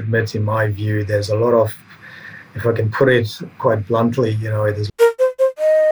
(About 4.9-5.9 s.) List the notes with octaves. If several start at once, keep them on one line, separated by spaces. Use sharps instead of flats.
A#4
C5
C5
D#5